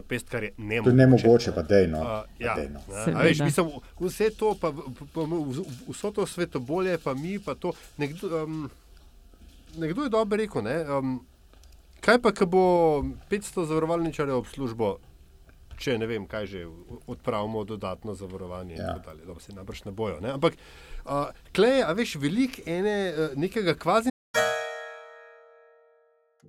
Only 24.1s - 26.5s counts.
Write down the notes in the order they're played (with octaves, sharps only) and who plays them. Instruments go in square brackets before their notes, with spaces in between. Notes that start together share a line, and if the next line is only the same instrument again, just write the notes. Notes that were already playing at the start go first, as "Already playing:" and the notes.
[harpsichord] A#4 C#5 D#5 E5 F#5 G#5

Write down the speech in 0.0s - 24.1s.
pest, kar je To je nemogoče. nemogoče, pa dej, no. Uh, ja, Dej, no. ne, Seveda. a veš, mislim, vse to, pa, pa, pa, vso to svetobolje, pa mi, pa to. Nekdo, um, nekdo je dobro rekel, ne, um, kaj pa, ko bo 500 zavarovalničarjev ob službo, če ne vem, kaj že odpravimo dodatno zavarovanje. Ja. Ja. Dobro, se najbrž ne bojo. Ne? Ampak uh, klej, a veš, veliko ene, eh, nekega kvazi